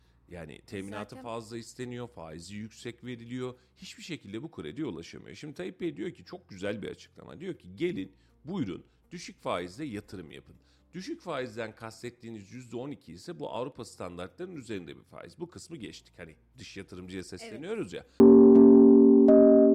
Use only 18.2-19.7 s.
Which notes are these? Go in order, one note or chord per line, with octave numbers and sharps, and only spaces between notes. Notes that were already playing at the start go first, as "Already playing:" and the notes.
Already playing: A#3 C#4 G4
A#3 C#4 G4
A#3 C#4 G4 D#5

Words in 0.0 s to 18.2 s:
Yani teminatı Zaten- fazla isteniyor, faizi yüksek veriliyor. Hiçbir şekilde bu krediye ulaşamıyor. Şimdi Tayyip Bey diyor ki çok güzel bir açıklama. Diyor ki gelin buyurun düşük faizle yatırım yapın. Düşük faizden kastettiğiniz %12 ise bu Avrupa standartlarının üzerinde bir faiz. Bu kısmı geçtik. Hani dış yatırımcıya sesleniyoruz ya.